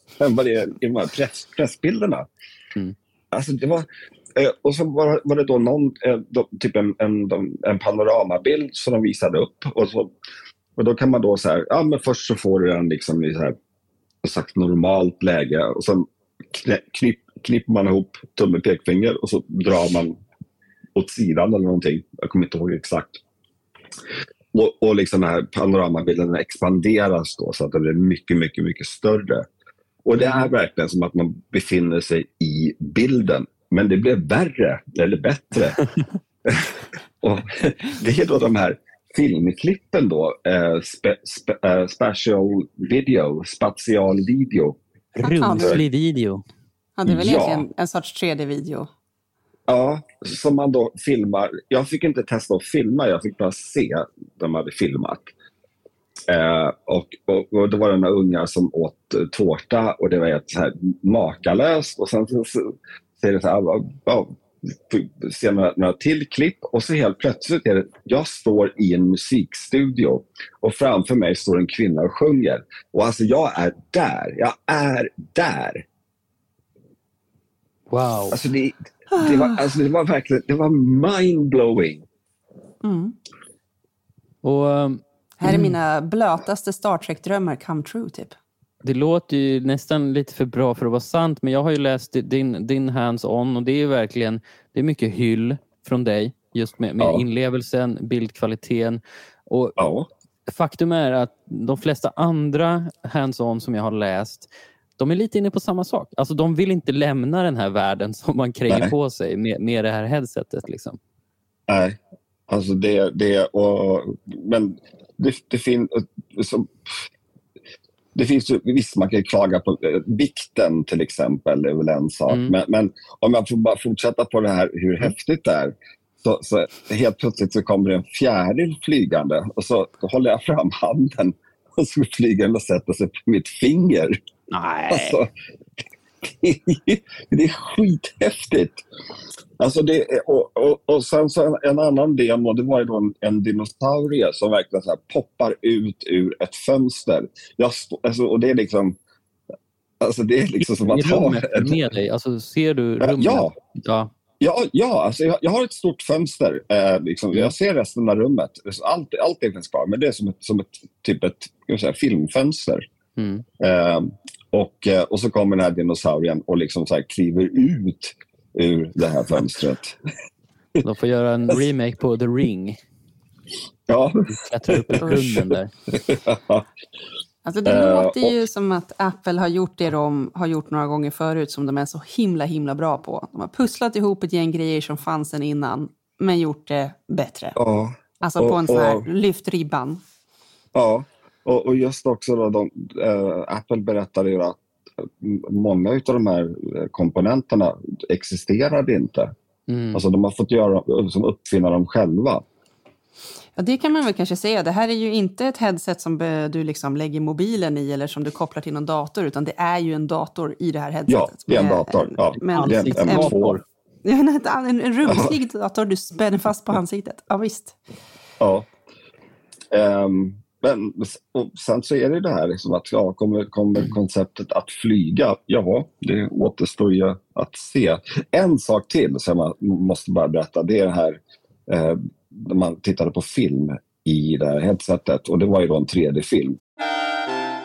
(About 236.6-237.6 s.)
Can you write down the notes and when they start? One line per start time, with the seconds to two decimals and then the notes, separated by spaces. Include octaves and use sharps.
236.79 D4 D#4 A#4 F5 G5
237.27 C3 E4 F4 G4 A5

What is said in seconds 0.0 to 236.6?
än vad det är i de här press, pressbilderna. Mm. Alltså, det var, eh, och så var, var det då någon, eh, typ en, en, en panoramabild som de visade upp. Och, så, och då kan man då så här, ja men först så får du den liksom i så här, sagt normalt läge och sen knipp, knipper man ihop tumme och pekfinger och så drar man åt sidan eller någonting. Jag kommer inte ihåg exakt. Och, och liksom den här panoramabilden expanderas då så att den blir mycket, mycket, mycket större. Och det är verkligen som att man befinner sig i bilden. Men det blev värre, eller bättre. och det är då de här filmklippen då, eh, spe, spe, eh, special video, spatial video. Rumslig video. Ja, det är väl ja. egentligen en sorts 3D-video. Ja, som man då filmar. Jag fick inte testa att filma, jag fick bara se de hade filmat. Eh, och, och, och då var det några ungar som åt tårta och det var helt så här makalöst. Och sen så, så, så är det så här, ja, ser några, några till klipp och så helt plötsligt är det, jag står i en musikstudio och framför mig står en kvinna och sjunger. Och alltså jag är där, jag är där. Wow. Alltså det, det var, alltså det var verkligen det var mindblowing. Mm. Och, um, här är mina blötaste Star Trek-drömmar come true, typ. Det låter ju nästan lite för bra för att vara sant, men jag har ju läst din, din hands-on och det är verkligen det är mycket hyll från dig. Just med, med ja. inlevelsen, bildkvaliteten. Och ja. faktum är att de flesta andra hands-on som jag har läst de är lite inne på samma sak. Alltså, de vill inte lämna den här världen som man kränger Nej. på sig med, med det här headsetet. Liksom. Nej, alltså det... det och, men det, det finns... Det finns ju, visst, man kan ju klaga på eh, vikten till exempel, det är väl en sak. Mm. Men, men, om jag får bara fortsätta på det här hur häftigt det är. Så, så helt plötsligt så kommer det en fjäril flygande och så håller jag fram handen och så flyger den och sätter sig på mitt finger. Nej. Alltså, det är skithäftigt. Alltså det, och, och, och sen så en, en, annan demo, det var ju då en, en dinosaurie som verkligen så poppar ut ur ett fönster. Jag alltså, och det är liksom... Alltså det är liksom som att ha... Ett, med dig? Alltså ser du rummet? Ja. ja. Ja, ja alltså jag, jag har ett stort fönster. Eh, liksom, mm. Jag ser resten av rummet. Allt, allt är finns kvar, men det är som ett, som ett, typ ett säga, filmfönster. Mm. Eh, och, eh, och så kommer den här dinosaurien och liksom så här kliver ut ur det här fönstret. De får göra en remake på The Ring. Ja. Klättra upp i grunden där. Alltså det uh, låter ju och, som att Apple har gjort det de har gjort några gånger förut som de är så himla himla bra på. De har pusslat ihop ett gäng grejer som fanns sen innan, men gjort det bättre. Uh, alltså på en sån här, lyft ribban. Ja, och, och just också då, de, äh, Apple berättade ju att många av de här eh, komponenterna existerade inte. Mm. Alltså de har fått göra, som uppfinna dem själva. Ja, det kan man väl kanske säga. Det här är ju inte ett headset som du liksom lägger mobilen i eller som du kopplar till någon dator, utan det är ju en dator i det här headsetet. Ja, det är en dator. Ja, med, det är en, en, en, en, en rumslig dator du spänner fast på ansiktet. Ja, visst. Ja. Um, men sen så är det det här liksom att ja, kommer, kommer konceptet att flyga? Ja, det återstår ju att se. En sak till som jag måste bara berätta, det är det här eh, när man tittade på film i det här headsetet och det var ju då en 3D-film.